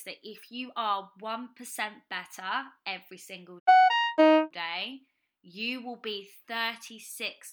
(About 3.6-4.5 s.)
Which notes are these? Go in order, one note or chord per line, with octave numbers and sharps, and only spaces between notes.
F#5
A#5
D#4